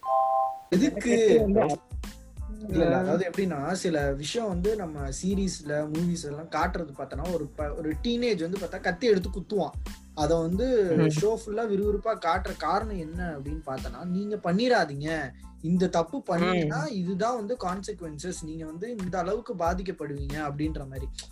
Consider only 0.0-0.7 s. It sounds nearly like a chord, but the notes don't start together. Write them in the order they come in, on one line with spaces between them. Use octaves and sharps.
C6 G5 E5 A5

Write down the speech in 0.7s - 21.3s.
எதுக்கு? இல்ல இல்ல. அதாவது எப்படின்னா சில விஷயம் வந்து நம்ம சீரீஸ்ல மூவிஸ் எல்லாம் காட்டுறது பார்த்தோன்னா ஒரு ஒரு டீனேஜ் வந்து பார்த்தா கத்தி எடுத்து குத்துவான். அத வந்து. ஷோ ஃபுல்லா விறுவிறுப்பா காட்டுற காரணம் என்ன அப்படின்னு பார்த்தோன்னா நீங்க பண்ணிராதீங்க. இந்த தப்பு பண்ணீங்கன்னா இதுதான் வந்து கான்சிக்வன்சஸ் நீங்க வந்து இந்த அளவுக்கு பாதிக்கப்படுவீங்க அப்படின்ற மாதிரி.